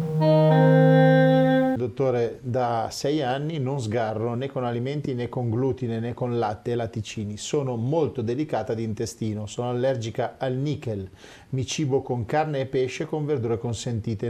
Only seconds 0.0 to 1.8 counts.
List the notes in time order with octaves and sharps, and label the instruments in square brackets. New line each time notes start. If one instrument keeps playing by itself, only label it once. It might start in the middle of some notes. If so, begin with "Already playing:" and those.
Already playing: [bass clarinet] D#3
[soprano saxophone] D#4
C4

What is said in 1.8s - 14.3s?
dottore da 6 anni, non sgarro né con alimenti né con glutine né con latte e latticini. Sono molto delicata di intestino, sono allergica al nickel, mi cibo con carne e pesce con verdure consentite,